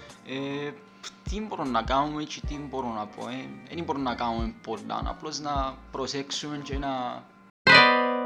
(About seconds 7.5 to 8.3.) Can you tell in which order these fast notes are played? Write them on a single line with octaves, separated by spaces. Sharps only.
C5 B4 D#5 D5 B3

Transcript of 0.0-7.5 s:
Ε, τι μπορούμε να κάνουμε και τι μπορώ να πω. Ε, δεν μπορούμε να κάνουμε πολλά, απλώς να προσέξουμε και να